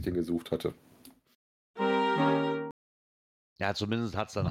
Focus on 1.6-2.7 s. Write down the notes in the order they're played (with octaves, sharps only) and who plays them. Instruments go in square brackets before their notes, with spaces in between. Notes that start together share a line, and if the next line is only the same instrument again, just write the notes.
[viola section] G3 C4 G4 A#4
D#3 A#3 C#4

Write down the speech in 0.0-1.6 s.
den gesucht hatte.